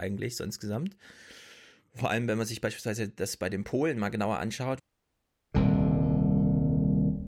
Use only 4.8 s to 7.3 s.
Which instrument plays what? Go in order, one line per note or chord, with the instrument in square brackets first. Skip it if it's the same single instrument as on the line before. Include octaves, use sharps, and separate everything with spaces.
[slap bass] D#1 C2 D3